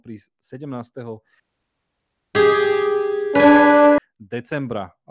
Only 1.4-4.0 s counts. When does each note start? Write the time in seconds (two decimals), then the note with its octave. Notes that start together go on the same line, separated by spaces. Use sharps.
2.35 G4 G#4
3.35 D4 B4 G#5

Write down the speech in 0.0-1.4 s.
prísť 17.